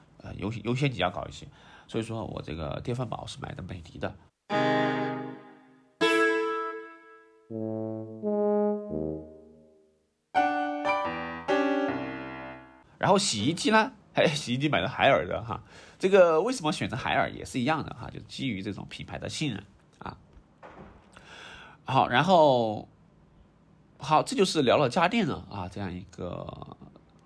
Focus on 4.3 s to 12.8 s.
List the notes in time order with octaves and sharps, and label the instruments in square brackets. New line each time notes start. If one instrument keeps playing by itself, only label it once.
[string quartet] C3 D#3 G#3
[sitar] E4 A4
[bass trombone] A2
G#3
D#2
[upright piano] D4 F#5 G5
D5 G5 B5 D7
E2
C#4 D4 G4
C2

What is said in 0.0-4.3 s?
呃优优先级要高一些，所以说我这个电饭煲是买的美的的，